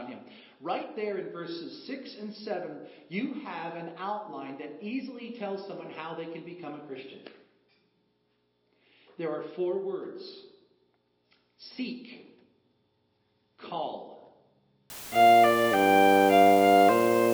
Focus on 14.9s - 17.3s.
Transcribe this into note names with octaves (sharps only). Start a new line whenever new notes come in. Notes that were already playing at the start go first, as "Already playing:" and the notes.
A#2 F5
D5
G2 G5
F5
F5
A#2 C5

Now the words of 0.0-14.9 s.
on him. Right there in verses 6 and 7, you have an outline that easily tells someone how they can become a Christian. There are four words seek, call,